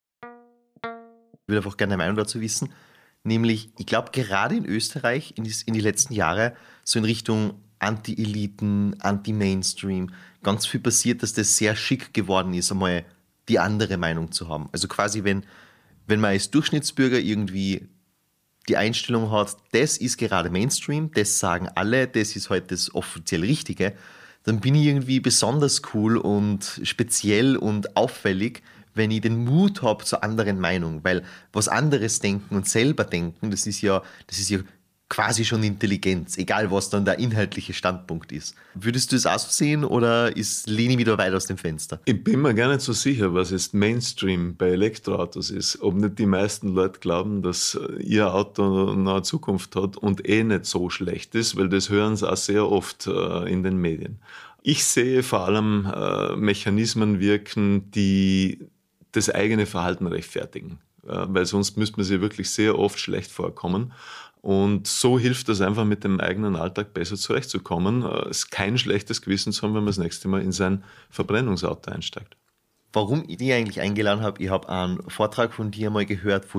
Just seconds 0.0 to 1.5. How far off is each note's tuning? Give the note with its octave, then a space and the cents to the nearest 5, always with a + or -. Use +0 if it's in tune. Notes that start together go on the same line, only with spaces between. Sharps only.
A#3 +45
A#3 -25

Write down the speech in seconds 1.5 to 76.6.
würde einfach gerne deine Meinung dazu wissen. Nämlich, ich glaube, gerade in Österreich in die, in die letzten Jahre so in Richtung Anti-Eliten, Anti-Mainstream ganz viel passiert, dass das sehr schick geworden ist, einmal die andere Meinung zu haben. Also quasi, wenn, wenn man als Durchschnittsbürger irgendwie die Einstellung hat, das ist gerade Mainstream, das sagen alle, das ist heute halt das offiziell Richtige, dann bin ich irgendwie besonders cool und speziell und auffällig, wenn ich den Mut habe zur anderen Meinung, weil was anderes denken und selber denken, das ist ja, das ist ja quasi schon Intelligenz, egal was dann der inhaltliche Standpunkt ist. Würdest du es auch so sehen oder ist Leni wieder weit aus dem Fenster? Ich bin mir gar nicht so sicher, was jetzt Mainstream bei Elektroautos ist. Ob nicht die meisten Leute glauben, dass ihr Auto eine Zukunft hat und eh nicht so schlecht ist, weil das hören sie auch sehr oft äh, in den Medien. Ich sehe vor allem äh, Mechanismen wirken, die das eigene Verhalten rechtfertigen. Weil sonst müsste man sich wirklich sehr oft schlecht vorkommen. Und so hilft das einfach mit dem eigenen Alltag besser zurechtzukommen. Es ist kein schlechtes Gewissen zu haben, wenn man das nächste Mal in sein Verbrennungsauto einsteigt. Warum ich dich eigentlich eingeladen habe, ich habe einen Vortrag von dir mal gehört, wo